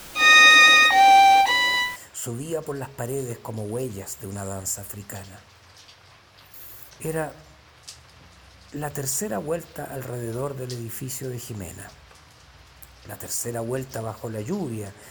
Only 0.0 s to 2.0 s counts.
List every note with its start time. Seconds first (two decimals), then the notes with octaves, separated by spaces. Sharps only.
0.19 D#6 A#6
0.93 G5
1.48 B5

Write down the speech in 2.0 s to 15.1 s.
subía por las paredes como huellas de una danza africana. Era la tercera vuelta alrededor del edificio de Jimena. La tercera vuelta bajo la lluvia,